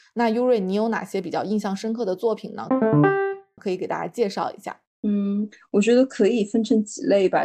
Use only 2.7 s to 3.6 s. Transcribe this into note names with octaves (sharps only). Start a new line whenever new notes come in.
C4
A3
D3
G4